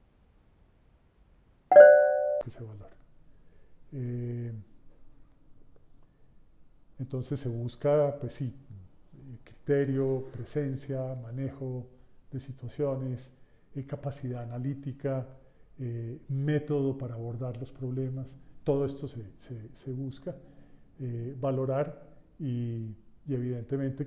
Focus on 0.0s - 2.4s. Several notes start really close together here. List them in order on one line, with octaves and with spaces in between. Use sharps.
F#5 D5 C5